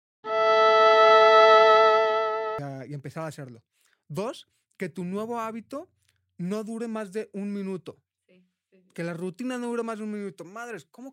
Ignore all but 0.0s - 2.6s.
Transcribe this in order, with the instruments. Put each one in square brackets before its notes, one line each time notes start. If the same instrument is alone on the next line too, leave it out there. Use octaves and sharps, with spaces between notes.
[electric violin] A4 E5